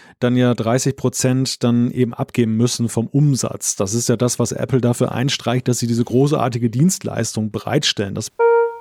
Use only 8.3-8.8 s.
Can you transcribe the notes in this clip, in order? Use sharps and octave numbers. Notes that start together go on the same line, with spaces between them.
A#4